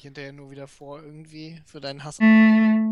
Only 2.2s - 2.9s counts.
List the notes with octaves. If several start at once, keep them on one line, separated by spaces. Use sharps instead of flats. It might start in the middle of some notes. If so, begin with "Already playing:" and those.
Already playing: A3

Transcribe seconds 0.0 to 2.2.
hinterher nur wieder vor, irgendwie, für deinen Hass